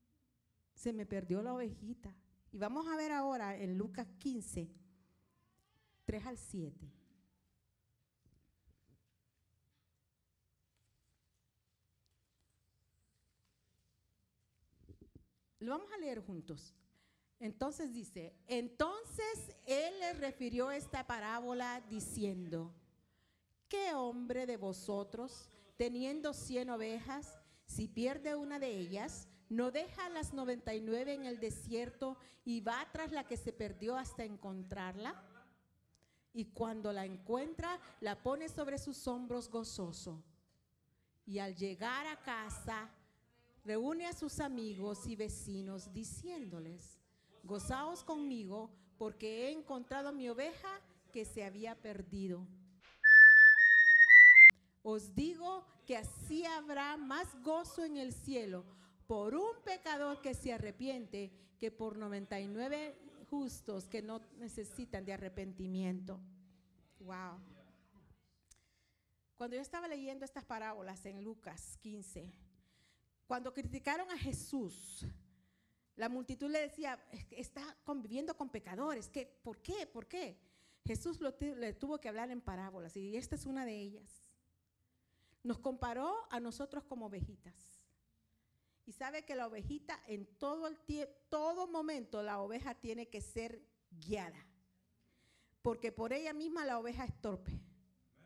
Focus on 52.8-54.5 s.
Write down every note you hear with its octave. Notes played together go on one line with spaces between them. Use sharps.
A6
A#6
B6
C7